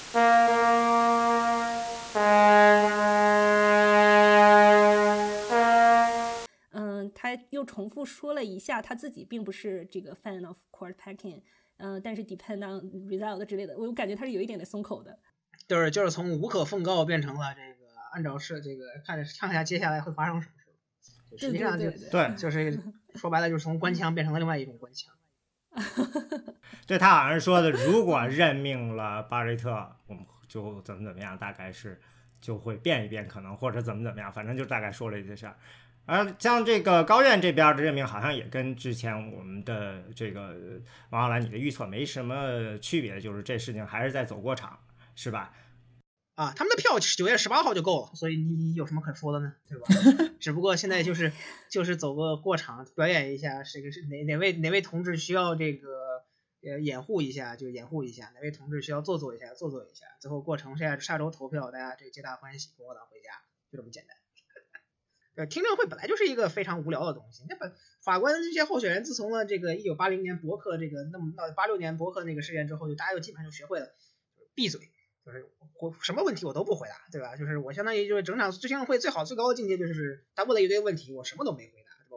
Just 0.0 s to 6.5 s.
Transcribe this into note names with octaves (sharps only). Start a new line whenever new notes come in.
A#3
A#3
G#3
G#3
A#3